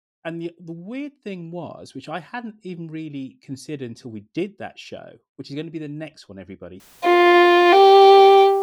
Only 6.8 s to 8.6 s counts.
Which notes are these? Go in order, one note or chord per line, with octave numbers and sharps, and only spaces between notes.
F4
G4